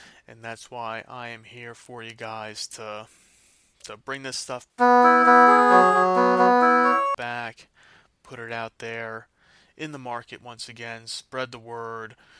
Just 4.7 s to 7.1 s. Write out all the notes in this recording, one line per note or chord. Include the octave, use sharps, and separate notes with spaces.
B3
E4
B3
G#4
F#3
F#3
B3
B3
E4
C#5